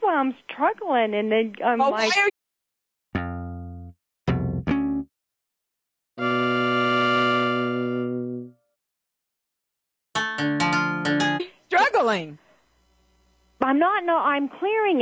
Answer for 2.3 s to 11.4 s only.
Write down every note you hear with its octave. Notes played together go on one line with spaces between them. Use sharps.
F2
C2 F2 B2
D2 F3 C#4
B2 D5 F5
A3
D3
F3
F4
D3
G#4